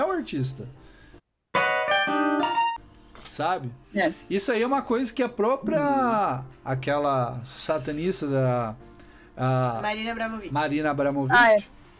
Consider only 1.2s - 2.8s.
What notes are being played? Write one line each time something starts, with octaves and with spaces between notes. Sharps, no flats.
B4 C#5 D#5 F#5
D5 G5
D4 D#4 G4
F4 A#5
A#5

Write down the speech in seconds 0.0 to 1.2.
o artista.